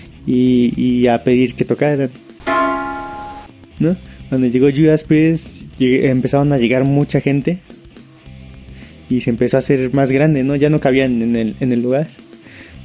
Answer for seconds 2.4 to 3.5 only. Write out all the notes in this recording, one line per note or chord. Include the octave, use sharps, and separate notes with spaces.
G#3 C#4 F4 A#4 E5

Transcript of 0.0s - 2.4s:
y, a pedir que tocaran.